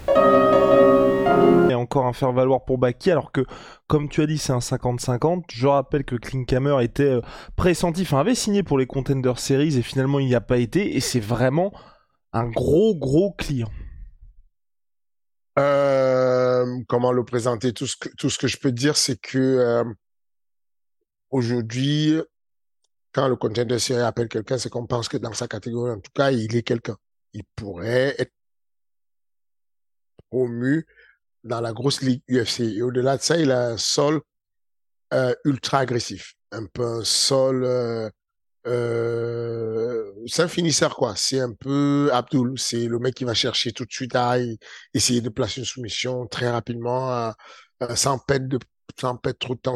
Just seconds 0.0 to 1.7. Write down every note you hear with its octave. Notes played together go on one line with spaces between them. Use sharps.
C#5
C3 G3 C#4 D#5
D#5
C#5
C3 G3 C#4 D#5
C3 F3 G#3 F5